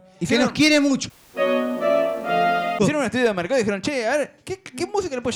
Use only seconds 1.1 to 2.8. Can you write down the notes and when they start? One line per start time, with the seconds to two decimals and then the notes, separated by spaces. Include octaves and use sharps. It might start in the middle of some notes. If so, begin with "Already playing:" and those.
1.36 F#3 B3 D4 C#5 D#5
1.81 F3 A#3 C#4 D5 E5
2.25 D3 F3 A3 C4 D#5 F5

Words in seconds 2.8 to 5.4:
Hicieron un estudio de mercado y dijeron, che, a ver, ¿qué, qué música le puede